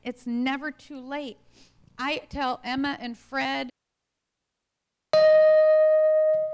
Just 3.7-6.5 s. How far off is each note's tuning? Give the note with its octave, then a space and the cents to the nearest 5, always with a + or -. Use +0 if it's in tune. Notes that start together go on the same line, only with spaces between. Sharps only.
D#5 +0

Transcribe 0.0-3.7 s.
It's never too late. I tell Emma and Fred